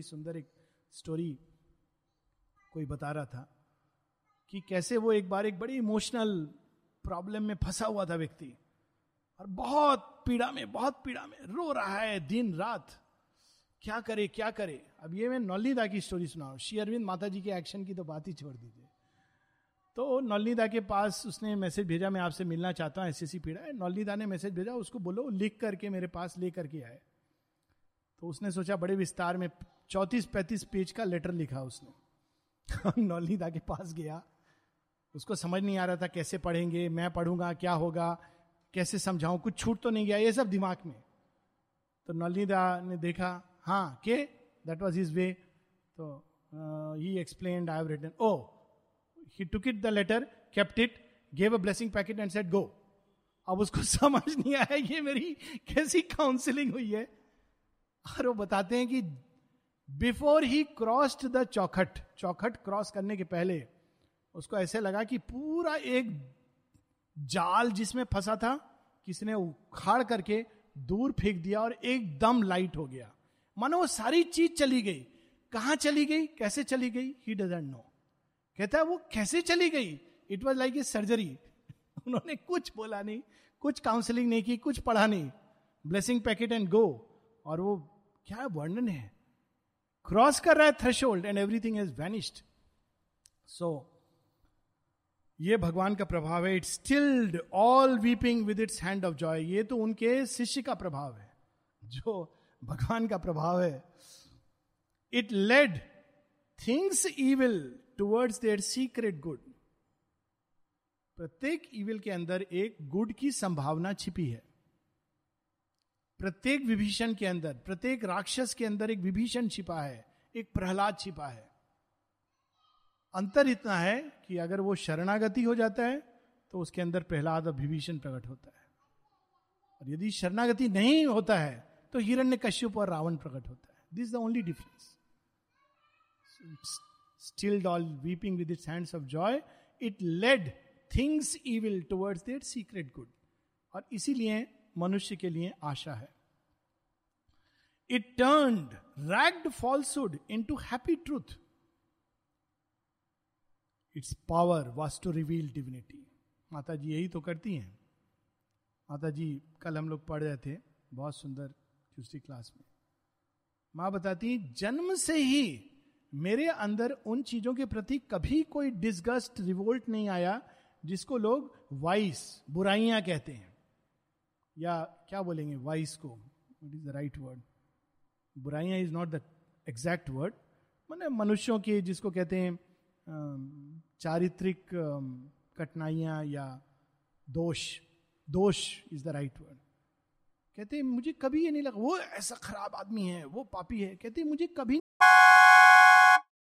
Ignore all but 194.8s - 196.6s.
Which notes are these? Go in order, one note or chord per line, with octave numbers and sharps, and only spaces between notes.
F#5 G#5 C6 C#6